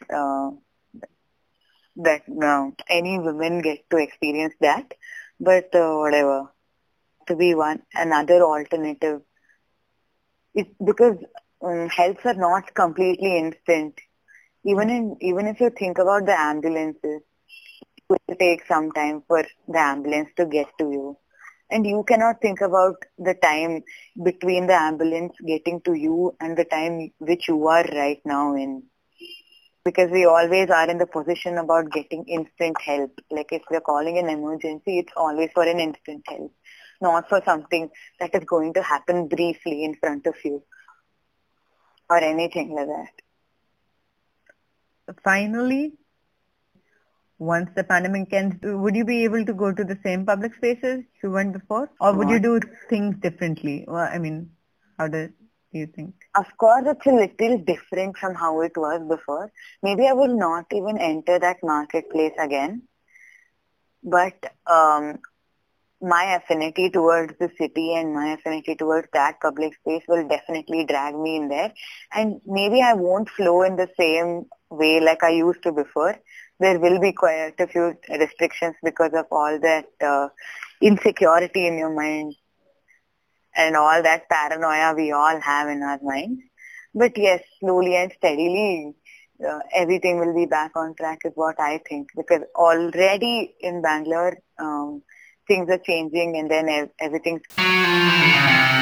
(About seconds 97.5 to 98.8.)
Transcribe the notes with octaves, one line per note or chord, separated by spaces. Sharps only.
F#3
F3
E3
D3
C#3
C3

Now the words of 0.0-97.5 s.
uh, that uh, any women get to experience that, but uh, whatever. To be one another alternative, it's because um, helps are not completely instant. Even in even if you think about the ambulances, will take some time for the ambulance to get to you. And you cannot think about the time between the ambulance getting to you and the time which you are right now in. Because we always are in the position about getting instant help. Like if we're calling an emergency, it's always for an instant help, not for something that is going to happen briefly in front of you or anything like that. Finally, once the pandemic ends, would you be able to go to the same public spaces you went before? Or would you do things differently? Well, I mean, how do, you think? Of course, it's a little different from how it was before. Maybe I will not even enter that marketplace again. But um, my affinity towards the city and my affinity towards that public space will definitely drag me in there. And maybe I won't flow in the same way like I used to before there will be quite a few restrictions because of all that uh, insecurity in your mind and all that paranoia we all have in our minds. But yes, slowly and steadily, uh, everything will be back on track is what I think because already in Bangalore, um, things are changing and then ev- everything's